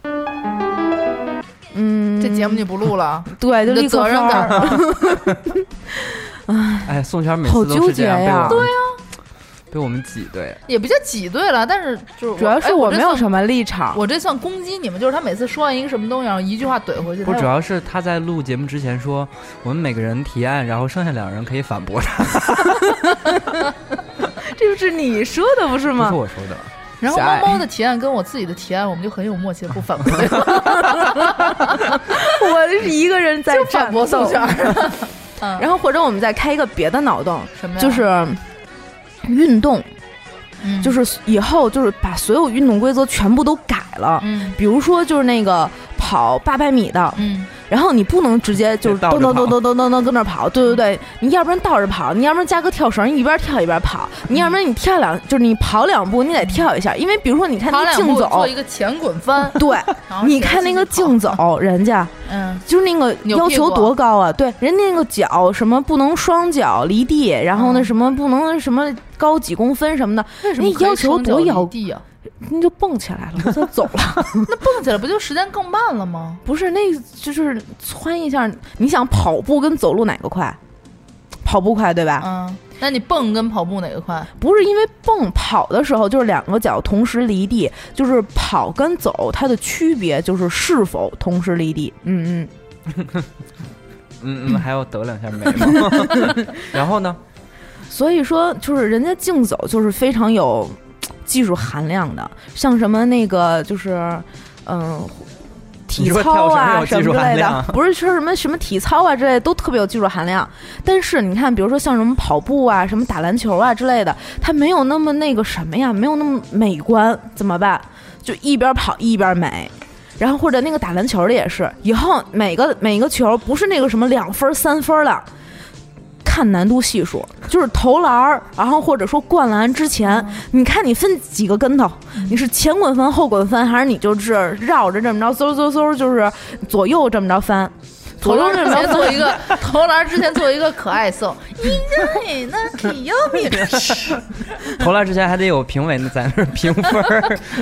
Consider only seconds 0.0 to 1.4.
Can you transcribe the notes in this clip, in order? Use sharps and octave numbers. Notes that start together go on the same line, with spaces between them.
D4
G#5
G#3
G4
E4
E5
B3
D#4